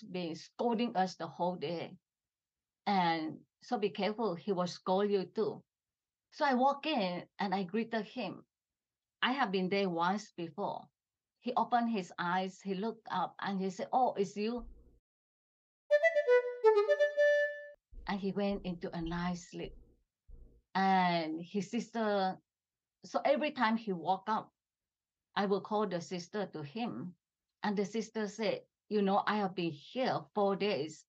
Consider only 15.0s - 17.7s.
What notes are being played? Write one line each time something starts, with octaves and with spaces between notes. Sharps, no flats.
D5
E5
D5
B4
A4
G#4
D5
D5
D5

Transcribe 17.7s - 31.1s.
And he went into a nice sleep. And his sister, so every time he woke up, I will call the sister to him. And the sister said, You know, I have been here four days,